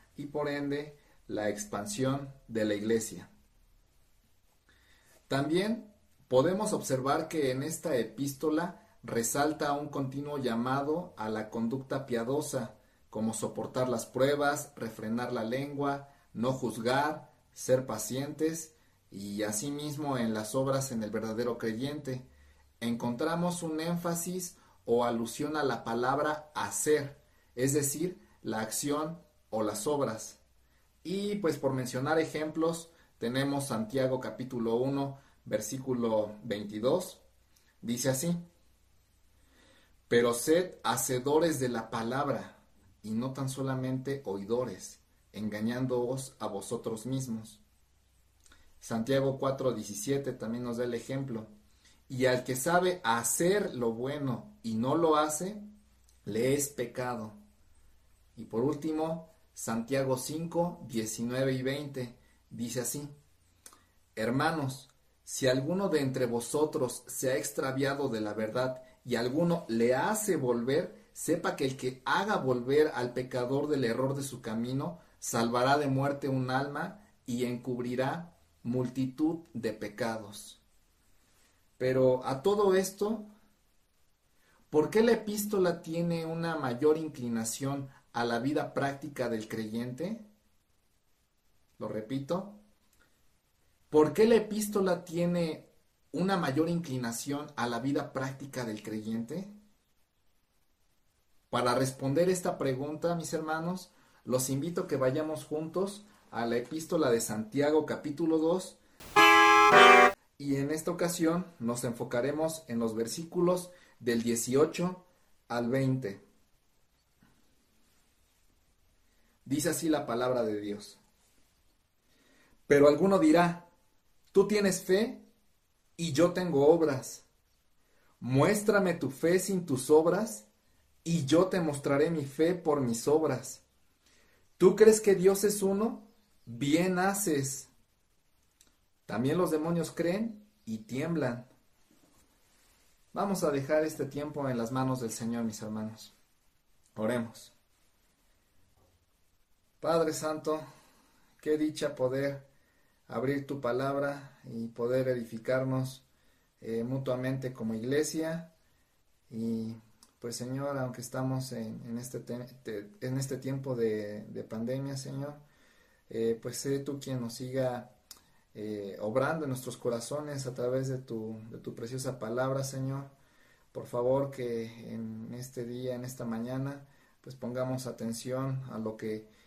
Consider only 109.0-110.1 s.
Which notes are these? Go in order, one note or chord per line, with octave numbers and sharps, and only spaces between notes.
E4 G#4 G#5 C6 D6
G3 A#3 B3 F#4 G4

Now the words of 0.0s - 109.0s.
y por ende la expansión de la iglesia. También podemos observar que en esta epístola resalta un continuo llamado a la conducta piadosa, como soportar las pruebas, refrenar la lengua, no juzgar, ser pacientes y asimismo en las obras en el verdadero creyente. Encontramos un énfasis o alusión a la palabra hacer, es decir, la acción o las obras. Y pues por mencionar ejemplos, tenemos Santiago capítulo 1, versículo 22. Dice así, pero sed hacedores de la palabra y no tan solamente oidores, engañándoos a vosotros mismos. Santiago 4:17 también nos da el ejemplo. Y al que sabe hacer lo bueno y no lo hace, le es pecado. Y por último, Santiago 5, 19 y 20 dice así, Hermanos, si alguno de entre vosotros se ha extraviado de la verdad y alguno le hace volver, sepa que el que haga volver al pecador del error de su camino, salvará de muerte un alma y encubrirá multitud de pecados. Pero a todo esto, ¿por qué la epístola tiene una mayor inclinación a la vida práctica del creyente? Lo repito. ¿Por qué la epístola tiene una mayor inclinación a la vida práctica del creyente? Para responder esta pregunta, mis hermanos, los invito a que vayamos juntos a la epístola de Santiago capítulo 2